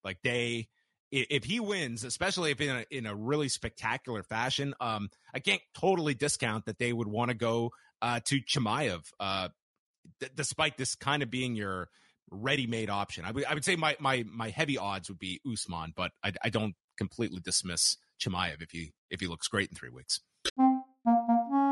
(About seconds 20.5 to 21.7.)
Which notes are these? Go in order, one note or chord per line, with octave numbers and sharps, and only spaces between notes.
C4
A#3
A#3
C#4